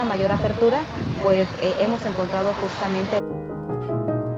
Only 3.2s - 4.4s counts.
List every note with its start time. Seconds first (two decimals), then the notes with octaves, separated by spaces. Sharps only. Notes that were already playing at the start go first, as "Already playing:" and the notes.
Already playing: D#3 G#3 A#4 B4
3.30 D#2
3.50 D#3 G#3
3.69 B1 G#4
3.89 A#2 G#3 E4
4.08 B1 D#4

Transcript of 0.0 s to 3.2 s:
mayor apertura, pues eh, hemos encontrado justamente